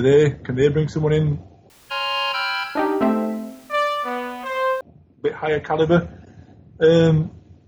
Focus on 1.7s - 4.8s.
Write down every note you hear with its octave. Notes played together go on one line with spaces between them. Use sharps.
C#5 G#5 A#5 C6 F6
G5 B5 E6 F6 G6 G#6
D4 D#4 G4
A3 C4 E5
D5
B3
C5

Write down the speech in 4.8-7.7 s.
a bit higher caliber? Um,